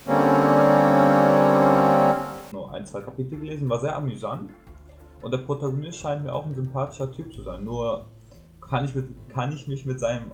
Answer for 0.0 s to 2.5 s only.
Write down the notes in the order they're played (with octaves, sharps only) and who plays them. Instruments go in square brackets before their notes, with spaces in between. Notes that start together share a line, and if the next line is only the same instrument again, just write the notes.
[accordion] D3 G3 A#3 C4 C#4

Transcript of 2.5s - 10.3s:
nur ein, zwei Kapitel gelesen, war sehr amüsant. Und der Protagonist scheint mir auch ein sympathischer Typ zu sein. Nur kann ich, mit, kann ich mich mit seinem